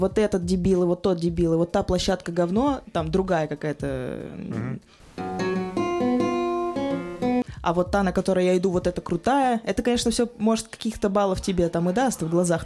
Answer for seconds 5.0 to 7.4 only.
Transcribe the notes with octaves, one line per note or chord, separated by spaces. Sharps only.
F#2
F#3
F#3
F4
B3
F4
C#4
F3
B3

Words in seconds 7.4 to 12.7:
а вот та, на которой я иду, вот эта крутая, это, конечно, все, может, каких-то баллов тебе там и даст в глазах